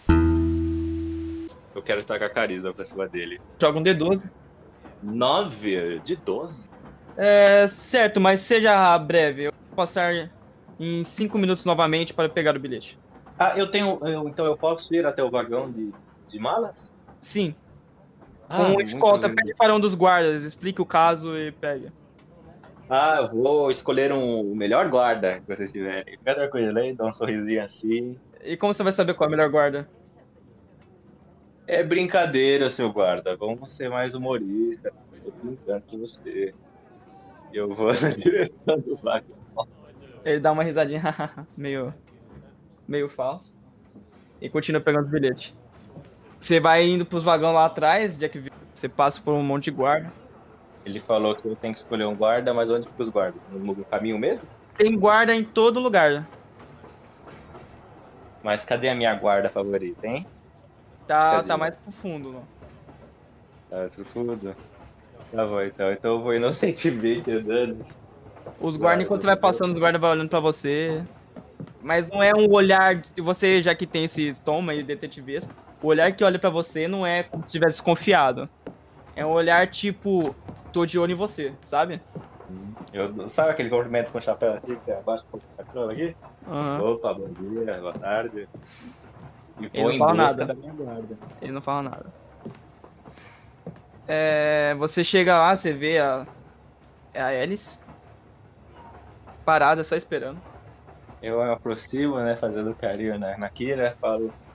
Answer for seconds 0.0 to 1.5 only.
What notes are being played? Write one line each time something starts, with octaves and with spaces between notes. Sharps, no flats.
E2 E4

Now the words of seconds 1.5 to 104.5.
Eu quero estar com a carisma pra cima dele. Joga um D12. 9 de 12? É, certo, mas seja breve. Eu vou passar em 5 minutos novamente para pegar o bilhete. Ah, eu tenho. eu- então eu posso ir até o vagão de, de malas? Sim, Ah, com escolta, pede para um dos guardas, explique o caso e pega. Ah, eu vou escolher um, o melhor guarda que vocês tiverem. Fica tranquilo, hein? Dá um sorrisinho assim. E como você vai saber qual é a melhor guarda? É brincadeira, seu guarda. Vamos ser mais humorista. Eu tô brincando com você. Eu vou na direção do vagão. Ele dá uma risadinha meio, meio falso e continua pegando os bilhetes. Você vai indo pros vagões lá atrás, Jack Villa. Você passa por um monte de guarda. Ele falou que eu tenho que escolher um guarda, mas onde fica os guardas? No caminho mesmo? Tem guarda em todo lugar. Mas cadê a minha guarda favorita, hein? Tá, Cadê? tá mais pro fundo, não. Tá surfudo? Tá bom, então. Então eu vou inocentemente andando. Os guardas, Guarda, enquanto você vai passando, os guardas vão olhando pra você. Mas não é um olhar de você, já que tem esse estômago aí detetivesco. O olhar que olha pra você não é como se estivesse desconfiado. É um olhar tipo, tô de olho em você, sabe? Eu, sabe aquele cumprimento com o chapéu assim, que é abaixo da coroa aqui? Aham. Opa, bom dia, boa tarde. E Ele não fala nada. Ele não fala nada. É, você chega lá, você vê a, é a Alice. Parada, só esperando. Eu me aproximo, né, fazendo carinho na, na Kira, falo,